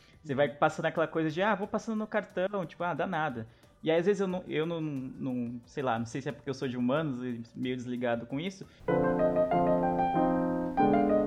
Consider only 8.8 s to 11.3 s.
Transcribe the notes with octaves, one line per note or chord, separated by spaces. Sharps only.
D3 F3 C4 B4
C5
D#5
D#5
D3 F3 C4 F5
D#5
G5
G5
F3 C4 D#4
D3 G#3 B3 D4 G5
F5
D#5